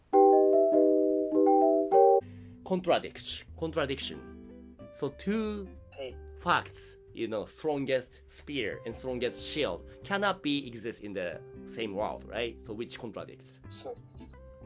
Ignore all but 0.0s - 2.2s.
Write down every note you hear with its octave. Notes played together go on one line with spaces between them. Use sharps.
D#4 G4 B4 G5
D#5
E5
D#4 G4 B4 D#5
D#4 G4 B4
G5
E5
G4 A#4 C#5 G5